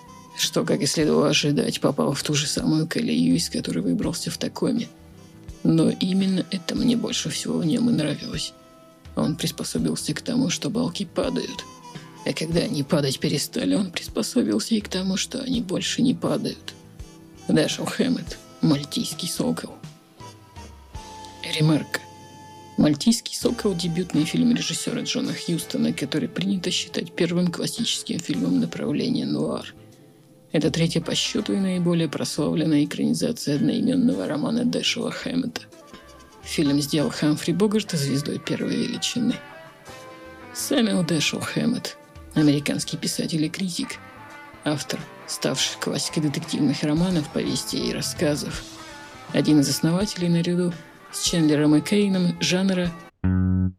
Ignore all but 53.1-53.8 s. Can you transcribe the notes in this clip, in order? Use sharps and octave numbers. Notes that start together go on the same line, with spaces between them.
F#2